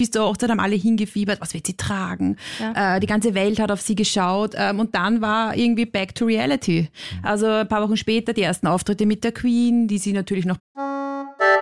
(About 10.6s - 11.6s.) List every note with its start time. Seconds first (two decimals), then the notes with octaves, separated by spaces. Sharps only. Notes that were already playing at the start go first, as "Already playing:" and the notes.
10.77 C#4
11.40 G4 A4 D5 E5